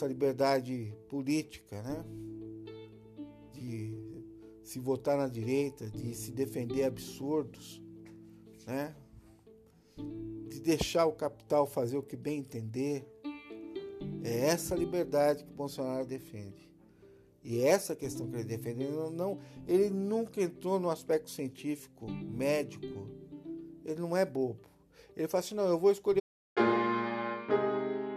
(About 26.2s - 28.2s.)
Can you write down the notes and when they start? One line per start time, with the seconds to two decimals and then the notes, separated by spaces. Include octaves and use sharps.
26.57 A#2 G#3 F4 G#4
27.48 C3 G#3 D#4 G#4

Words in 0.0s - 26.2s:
liberdade política, né? De se votar na direita, de se defender absurdos, né? De deixar o capital fazer o que bem entender. É essa liberdade que Bolsonaro defende. E é essa questão que ele defende, ele, não, ele nunca entrou no aspecto científico, médico. Ele não é bobo. Ele fala assim: não, eu vou escolher